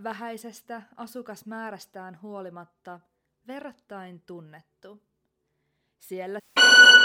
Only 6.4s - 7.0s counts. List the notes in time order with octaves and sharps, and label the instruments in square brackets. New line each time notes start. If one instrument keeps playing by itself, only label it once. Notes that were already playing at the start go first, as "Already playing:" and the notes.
[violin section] F#6